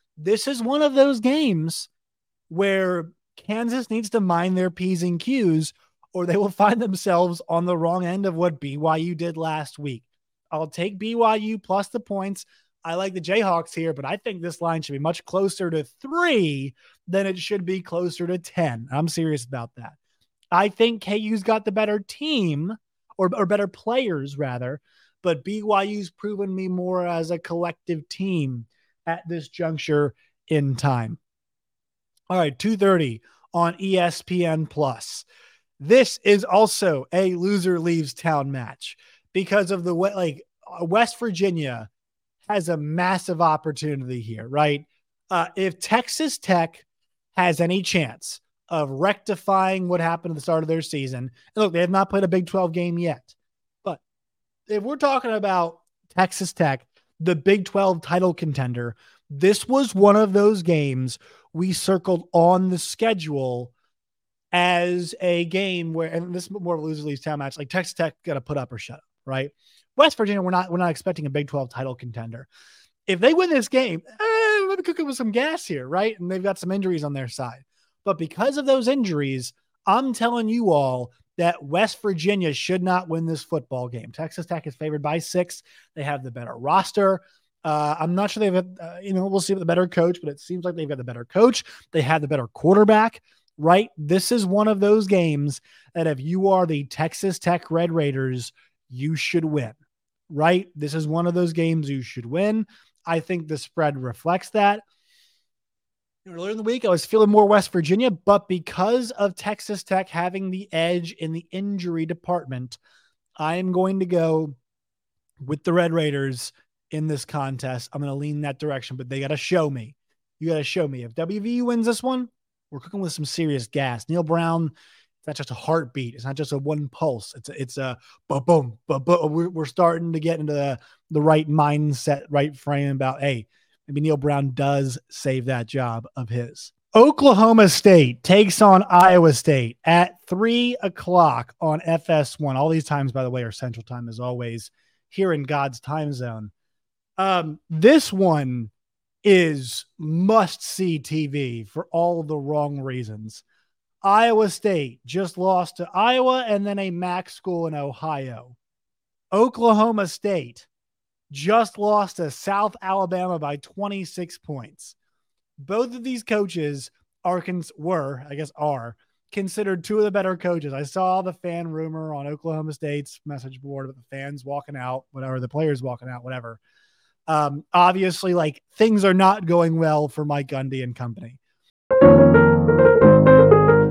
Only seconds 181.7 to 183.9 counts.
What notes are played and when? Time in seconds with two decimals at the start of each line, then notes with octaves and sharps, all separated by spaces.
181.91 C5
182.01 F2 D#3 A#3 C#4 C#5
182.18 C#4 C#5
182.34 A#4
182.68 A#4
182.79 C5
182.85 A#4
182.96 A#4
183.01 G#1 G#2 D#3 C4 C5
183.26 C4 C5
183.38 A#4
183.51 G#4
183.68 A#4